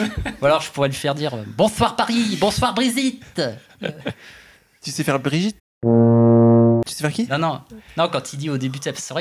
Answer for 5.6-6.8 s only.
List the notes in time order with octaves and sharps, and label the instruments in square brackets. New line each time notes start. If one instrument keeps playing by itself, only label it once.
[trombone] A#2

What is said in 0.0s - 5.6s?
alors, je pourrais lui faire dire Bonsoir Paris, bonsoir Brigitte. Tu sais faire Brigitte?